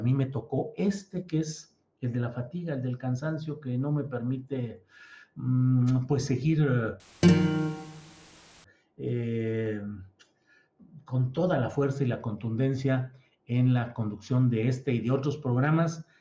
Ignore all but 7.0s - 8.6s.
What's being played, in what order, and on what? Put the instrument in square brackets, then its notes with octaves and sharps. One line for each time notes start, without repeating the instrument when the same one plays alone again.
[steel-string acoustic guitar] F3
D#3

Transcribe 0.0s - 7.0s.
a mí me tocó este que es el de la fatiga, el del cansancio que no me permite mm, pues seguir